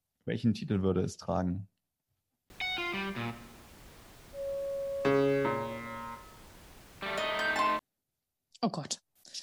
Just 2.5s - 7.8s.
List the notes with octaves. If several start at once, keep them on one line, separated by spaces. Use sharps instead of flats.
F#5
F4
G3
A#2
C#5
C#3
A#2
G3 A3
A3 D#4 D#5
G6
A5 C6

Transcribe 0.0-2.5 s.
welchen Titel würde es tragen?